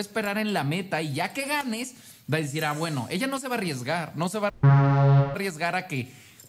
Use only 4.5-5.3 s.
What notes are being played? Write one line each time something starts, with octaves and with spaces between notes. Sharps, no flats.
C#3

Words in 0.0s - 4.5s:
esperar en la meta y ya que ganes, va a decir, ah, bueno, ella no se va a arriesgar, no se va a